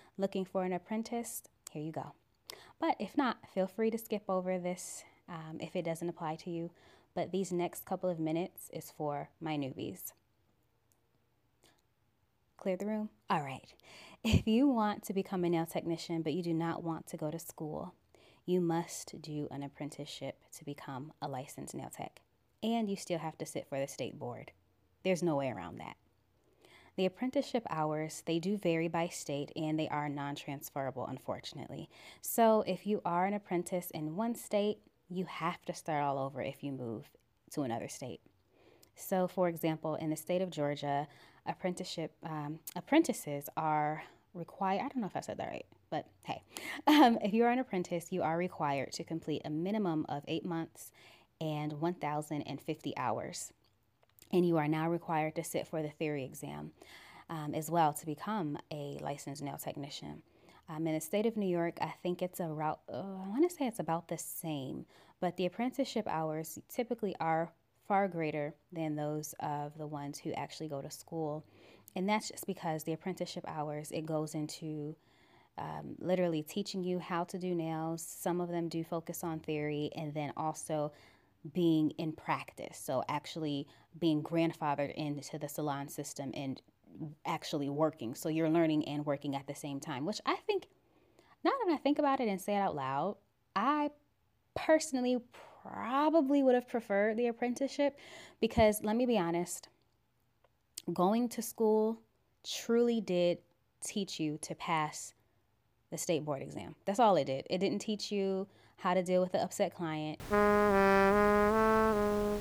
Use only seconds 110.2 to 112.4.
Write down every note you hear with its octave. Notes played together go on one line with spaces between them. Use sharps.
G#3
G3
G#3
A3
G#3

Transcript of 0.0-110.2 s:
looking for an apprentice, here you go. But if not, feel free to skip over this um, if it doesn't apply to you. But these next couple of minutes is for my newbies. Clear the room? All right. If you want to become a nail technician, but you do not want to go to school, you must do an apprenticeship to become a licensed nail tech. And you still have to sit for the state board. There's no way around that. The apprenticeship hours, they do vary by state and they are non-transferable unfortunately. So if you are an apprentice in one state, you have to start all over if you move to another state. So for example, in the state of Georgia, apprenticeship um, apprentices are required, I don't know if I said that right, but hey, um, if you are an apprentice, you are required to complete a minimum of eight months and 1,050 hours and you are now required to sit for the theory exam um, as well to become a licensed nail technician. Um, in the state of New York, I think it's about, uh, I want to say it's about the same, but the apprenticeship hours typically are far greater than those of the ones who actually go to school. And that's just because the apprenticeship hours, it goes into um, literally teaching you how to do nails. Some of them do focus on theory, and then also being in practice. So actually being grandfathered into the salon system and actually working. So you're learning and working at the same time, which I think, now that I think about it and say it out loud, I personally probably would have preferred the apprenticeship because let me be honest, going to school truly did teach you to pass the state board exam. That's all it did. It didn't teach you how to deal with an upset client.